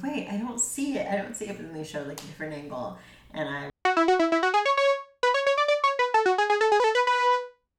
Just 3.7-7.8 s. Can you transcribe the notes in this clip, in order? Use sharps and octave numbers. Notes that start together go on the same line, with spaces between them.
F#4
E4
F#4
E4
E4
F#4
G#4
C#5
C#5
B4
C#5
C#5
D5
D5
C#5
B4
A4
F#4
G#4
G#4
A4
G#4
B4
A4
B4
B4